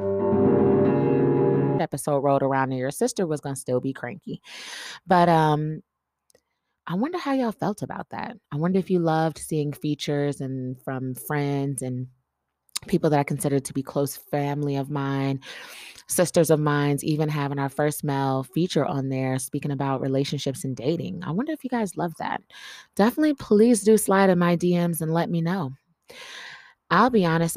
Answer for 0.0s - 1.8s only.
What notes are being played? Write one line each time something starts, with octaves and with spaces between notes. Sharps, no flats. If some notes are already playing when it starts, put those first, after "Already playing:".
Already playing: G2
G2 A#2
G#2 C3
D#3
A#2 C#3
G#2 C3
G2 A#2
A#2 C#3
C3 D#3
C#3 F3
D#3 G3
C#3 F3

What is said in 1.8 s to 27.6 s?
episode rolled around and your sister was gonna still be cranky. But um I wonder how y'all felt about that. I wonder if you loved seeing features and from friends and people that I consider to be close family of mine, sisters of mine, even having our first male feature on there speaking about relationships and dating. I wonder if you guys love that. Definitely please do slide in my DMs and let me know. I'll be honest,